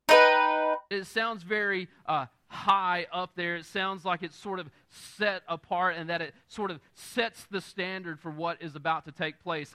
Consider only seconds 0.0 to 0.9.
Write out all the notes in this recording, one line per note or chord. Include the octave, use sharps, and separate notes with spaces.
D#4 B4 G5